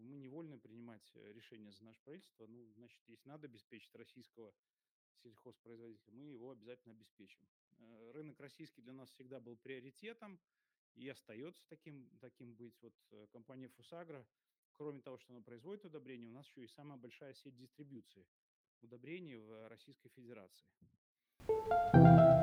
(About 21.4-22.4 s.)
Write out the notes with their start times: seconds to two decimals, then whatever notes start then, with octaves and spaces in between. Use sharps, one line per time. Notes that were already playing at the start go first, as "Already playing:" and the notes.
21.49 A4
21.71 F5
21.94 E2 C3 E3 G5
22.05 F5
22.18 E5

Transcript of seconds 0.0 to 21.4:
мы не вольны принимать э, решения за наше правительство. Ну, значит, если надо обеспечить российского сельхозпроизводителя, мы его обязательно обеспечим. Э, рынок российский для нас всегда был приоритетом и остается таким, таким быть. Вот э, компания «Фусагра», кроме того, что она производит удобрения, у нас еще и самая большая сеть дистрибьюции удобрений в Российской Федерации.